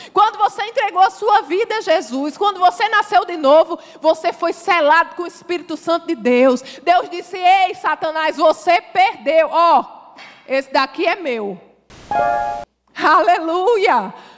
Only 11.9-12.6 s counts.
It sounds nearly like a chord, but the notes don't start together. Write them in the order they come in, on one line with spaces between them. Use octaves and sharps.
G#5 F5 D5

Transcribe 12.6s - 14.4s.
Aleluia!